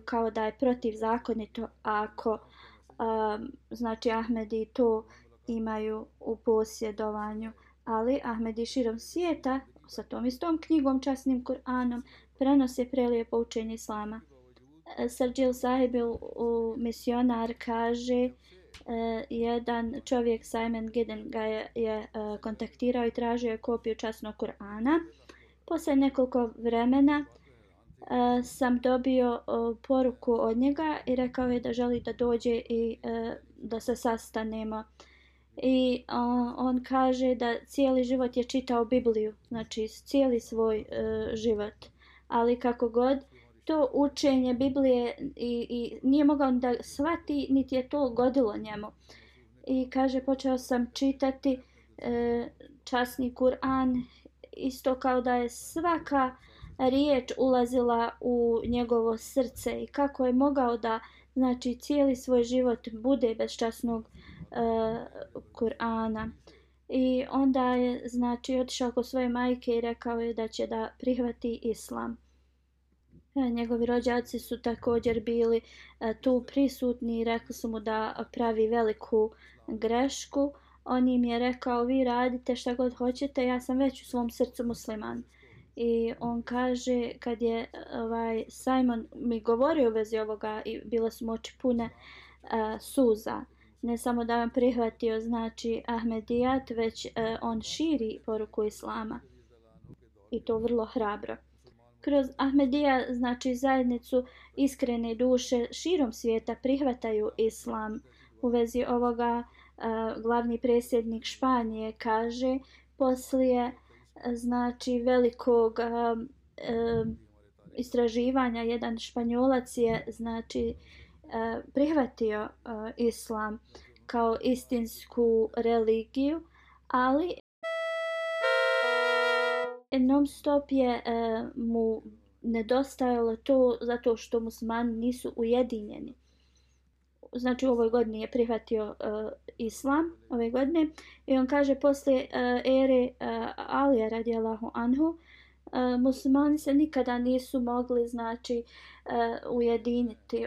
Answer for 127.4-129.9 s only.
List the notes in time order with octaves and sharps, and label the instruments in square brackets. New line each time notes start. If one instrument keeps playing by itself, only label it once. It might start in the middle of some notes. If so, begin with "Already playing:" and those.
[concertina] E5
[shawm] A#4 [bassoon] C5
[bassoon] B3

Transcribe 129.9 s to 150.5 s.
non stop je uh, mu nedostajalo to zato što muslimani nisu ujedinjeni. Znači u ovoj godini je prihvatio uh, islam ove godine. I on kaže posle uh, ere uh, Alija radijalahu anhu muslimani se nikada nisu mogli znači uh, ujediniti